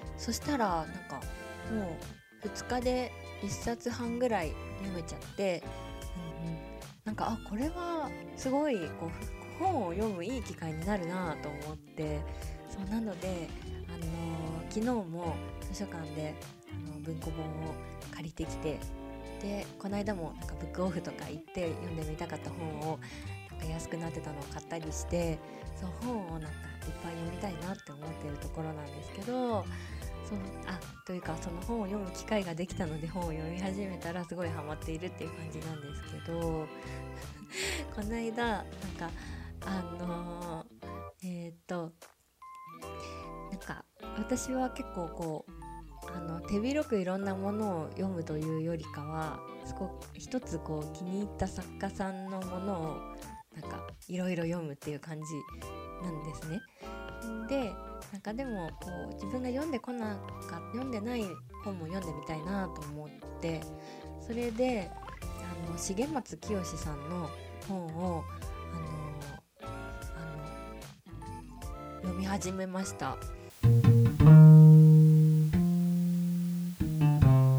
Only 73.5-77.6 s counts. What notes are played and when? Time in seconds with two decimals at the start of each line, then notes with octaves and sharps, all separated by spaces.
73.63 A#2
73.84 A#2
74.05 D3
74.20 D3
74.26 D#3
75.53 F3
76.80 D#3
77.01 D3
77.22 C3